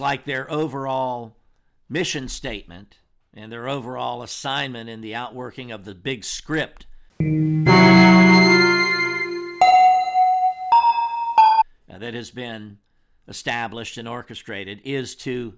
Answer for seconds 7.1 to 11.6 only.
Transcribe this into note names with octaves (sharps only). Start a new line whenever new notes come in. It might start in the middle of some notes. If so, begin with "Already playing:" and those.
D#3
C3 F#3 E4 F#4 G4 C7
F4
F#5
A#5
A5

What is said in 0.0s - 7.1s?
like their overall mission statement and their overall assignment in the outworking of the big script